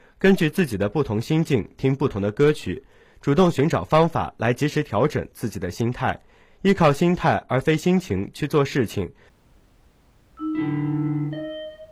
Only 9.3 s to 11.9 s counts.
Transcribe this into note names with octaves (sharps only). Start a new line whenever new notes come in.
D#4 E6
D3 E4
D#5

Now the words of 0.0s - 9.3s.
根据自己的不同心境，听不同的歌曲，主动寻找方法来及时调整自己的心态，依靠心态而非心情去做事情，